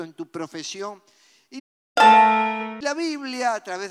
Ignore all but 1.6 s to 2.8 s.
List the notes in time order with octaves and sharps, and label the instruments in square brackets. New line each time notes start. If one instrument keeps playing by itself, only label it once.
[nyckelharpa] A3 A#4 [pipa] F5 A5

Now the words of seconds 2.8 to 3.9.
la Biblia, a través